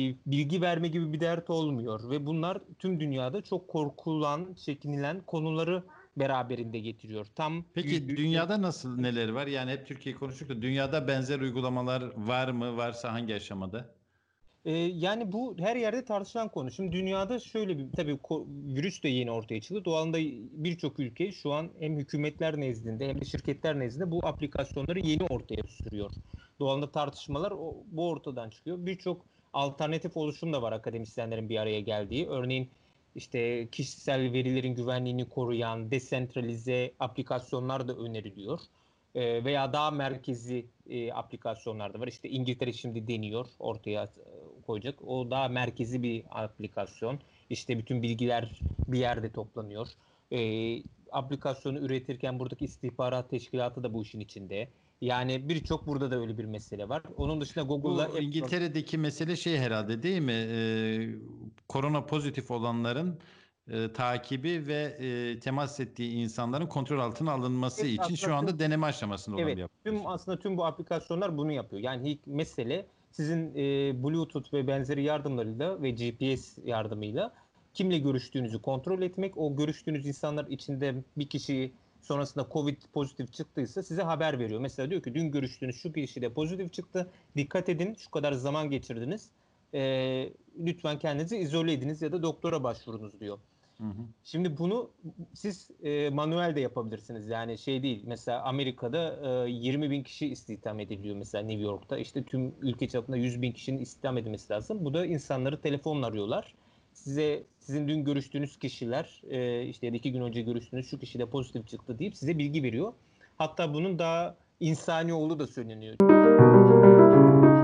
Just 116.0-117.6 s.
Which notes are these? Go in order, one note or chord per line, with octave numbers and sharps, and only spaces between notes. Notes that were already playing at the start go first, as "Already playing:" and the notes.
Already playing: G3
D#4
A#3
B2
G3
A#3
G3
E4
C#3
C#3
D#4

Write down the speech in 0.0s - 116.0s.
bilgi verme gibi bir dert olmuyor. Ve bunlar tüm dünyada çok korkulan, çekinilen konuları beraberinde getiriyor. Tam Peki dünyada nasıl neler var? Yani hep Türkiye konuştuk da dünyada benzer uygulamalar var mı? Varsa hangi aşamada? Ee, yani bu her yerde tartışılan konu. Şimdi dünyada şöyle bir tabii virüs de yeni ortaya çıktı. Doğalında birçok ülke şu an hem hükümetler nezdinde hem de şirketler nezdinde bu aplikasyonları yeni ortaya sürüyor. Doğalında tartışmalar bu ortadan çıkıyor. Birçok alternatif oluşum da var akademisyenlerin bir araya geldiği. Örneğin işte kişisel verilerin güvenliğini koruyan desentralize aplikasyonlar da öneriliyor. Ee, veya daha merkezi e, aplikasyonlar da var. İşte İngiltere şimdi deniyor ortaya e, koyacak. O daha merkezi bir aplikasyon. İşte bütün bilgiler bir yerde toplanıyor. E, aplikasyonu üretirken buradaki istihbarat teşkilatı da bu işin içinde. Yani birçok burada da öyle bir mesele var. Onun dışında Google'la... İngiltere'deki mesele şey herhalde değil mi? Ee, korona pozitif olanların e, takibi ve e, temas ettiği insanların kontrol altına alınması evet, için şu anda tüm, deneme aşamasında olan evet, bir aplikasyon. Tüm, aslında tüm bu aplikasyonlar bunu yapıyor. Yani ilk mesele sizin e, Bluetooth ve benzeri yardımlarıyla ve GPS yardımıyla kimle görüştüğünüzü kontrol etmek. O görüştüğünüz insanlar içinde bir kişi sonrasında Covid pozitif çıktıysa size haber veriyor. Mesela diyor ki dün görüştüğünüz şu kişi de pozitif çıktı. Dikkat edin şu kadar zaman geçirdiniz. E, lütfen kendinizi izole ediniz ya da doktora başvurunuz diyor. Şimdi bunu siz e, manuel de yapabilirsiniz. Yani şey değil. Mesela Amerika'da e, 20 bin kişi istihdam ediliyor mesela New York'ta. İşte tüm ülke çapında 100 bin kişinin istihdam edilmesi lazım. Bu da insanları telefonla arıyorlar. Size sizin dün görüştüğünüz kişiler e, işte ya da iki gün önce görüştüğünüz şu kişi de pozitif çıktı deyip size bilgi veriyor. Hatta bunun daha insani olduğu da söyleniyor.